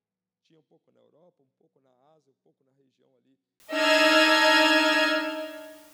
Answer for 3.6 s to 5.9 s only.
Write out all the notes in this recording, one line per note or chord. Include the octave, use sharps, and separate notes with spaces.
D4 D#4 D#5 E6 F6 G#6